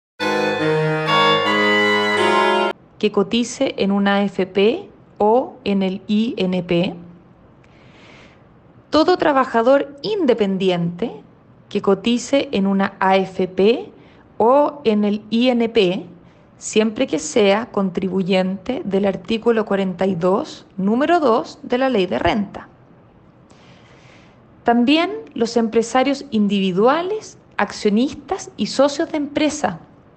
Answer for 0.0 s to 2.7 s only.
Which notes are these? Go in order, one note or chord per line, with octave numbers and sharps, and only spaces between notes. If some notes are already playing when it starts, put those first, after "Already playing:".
G#2 D#3 F#4 B4 G#5 A5
D#3
G#2 D#3 A#4 C#5 F5 A5
G#2 G#4 B5
F#3 G#3 E4 F4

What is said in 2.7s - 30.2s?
que cotice en una AFP o en el INP, todo trabajador independiente que cotice en una AFP o en el INP, siempre que sea contribuyente del artículo 42, número 2 de la ley de renta. También los empresarios individuales, accionistas y socios de empresa